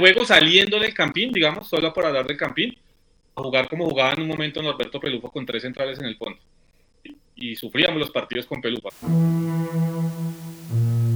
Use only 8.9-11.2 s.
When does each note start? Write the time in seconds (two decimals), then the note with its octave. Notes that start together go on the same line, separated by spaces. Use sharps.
9.01 E3
10.69 A#2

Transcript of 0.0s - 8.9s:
juego saliendo del campín, digamos, solo por hablar del campín, a jugar como jugaba en un momento Norberto Pelufo con tres centrales en el fondo. Y, sufríamos los partidos con Pelufo,